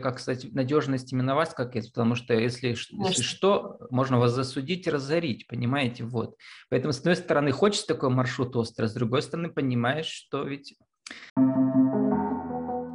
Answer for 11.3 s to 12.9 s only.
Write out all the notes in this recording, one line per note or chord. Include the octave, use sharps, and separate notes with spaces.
C3
C3
C3
G#3
E2
E2
B3
B3